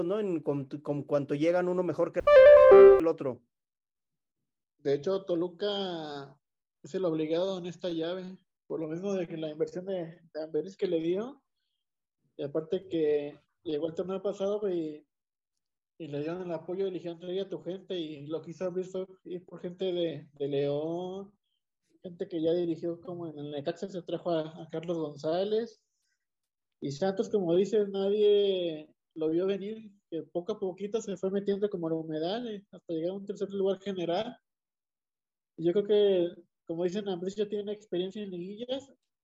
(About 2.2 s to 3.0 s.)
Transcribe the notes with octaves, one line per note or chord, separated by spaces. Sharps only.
D5
C5
D5
C5
G4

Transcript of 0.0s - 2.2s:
¿no? En con, con cuanto llegan uno mejor que